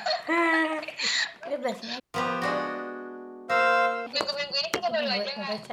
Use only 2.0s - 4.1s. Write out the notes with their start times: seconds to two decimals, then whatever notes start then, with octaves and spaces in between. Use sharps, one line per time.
2.14 F3 B3 G4
2.42 G#3 D4 F#4
3.49 A#3 C5 F5 E6